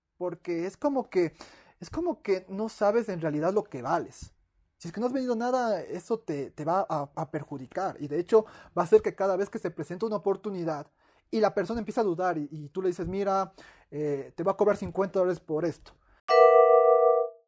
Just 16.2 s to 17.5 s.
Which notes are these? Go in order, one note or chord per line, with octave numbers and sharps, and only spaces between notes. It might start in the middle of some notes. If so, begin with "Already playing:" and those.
A#4 B4 E5 F#5 D6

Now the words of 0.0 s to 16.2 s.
porque es como que es como que no sabes en realidad lo que vales. Si es que no has vendido nada, eso te, va a, perjudicar. Y de hecho va a hacer que cada vez que se presenta una oportunidad y la persona empieza a dudar y, tú le dices, mira, eh, te va a cobrar 50 dólares por esto.